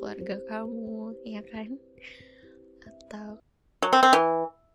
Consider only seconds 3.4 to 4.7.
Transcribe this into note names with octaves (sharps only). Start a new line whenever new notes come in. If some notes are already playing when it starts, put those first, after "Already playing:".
F#3
C4
C4
E3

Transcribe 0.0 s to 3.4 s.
keluarga kamu ya kan? Atau